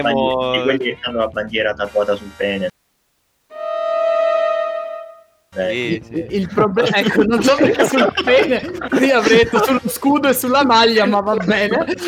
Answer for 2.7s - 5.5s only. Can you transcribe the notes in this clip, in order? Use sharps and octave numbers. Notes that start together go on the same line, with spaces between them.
D#5 E5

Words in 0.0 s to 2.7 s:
bandiera- Di quelli che hanno la bandiera tatuata sul pene.